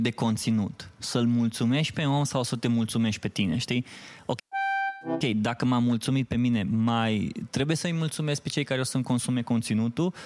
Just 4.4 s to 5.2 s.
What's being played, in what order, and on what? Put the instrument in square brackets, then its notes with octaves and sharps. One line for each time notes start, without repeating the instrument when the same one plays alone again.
[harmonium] G5
C3 E3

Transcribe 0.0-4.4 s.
de conținut. Să-l mulțumești pe om sau să te mulțumești pe tine, știi? Ok,